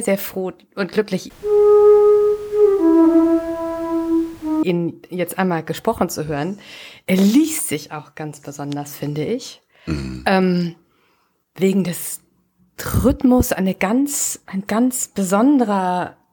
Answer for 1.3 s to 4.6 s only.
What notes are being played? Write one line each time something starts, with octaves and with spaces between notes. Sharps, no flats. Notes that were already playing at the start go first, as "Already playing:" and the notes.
G#4
G#4
G4
E4
E4
D#4
E4
E4
D#4